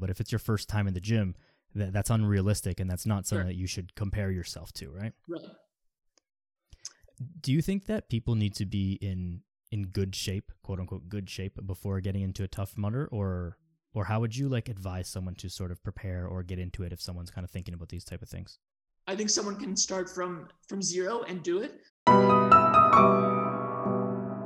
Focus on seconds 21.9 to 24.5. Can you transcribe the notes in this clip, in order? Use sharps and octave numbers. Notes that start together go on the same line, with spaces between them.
B2 G3 B5
D#6
E6
D#6
C#6
B2 G3 D6
B2 G3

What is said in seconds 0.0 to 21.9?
But if it's your first time in the gym, that that's unrealistic, and that's not something sure. that you should compare yourself to. Right. Right. Do you think that people need to be in in good shape, quote unquote good shape, before getting into a Tough Mudder, or or how would you like advise someone to sort of prepare or get into it if someone's kind of thinking about these type of things? I think someone can start from from zero and do it.